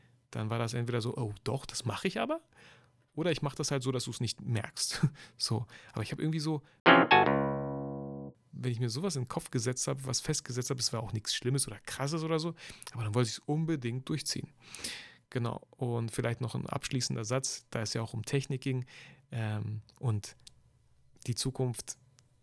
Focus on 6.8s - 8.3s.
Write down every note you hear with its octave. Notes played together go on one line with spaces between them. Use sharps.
C3 E3 F3 C4 C#4
G1 F#4 G#5 A5
C#2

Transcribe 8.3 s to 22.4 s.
wenn ich mir sowas in den Kopf gesetzt habe, was festgesetzt habe, es war auch nichts Schlimmes oder Krasses oder so, aber dann wollte ich es unbedingt durchziehen. Genau, und vielleicht noch ein abschließender Satz, da es ja auch um Technik ging ähm, und die Zukunft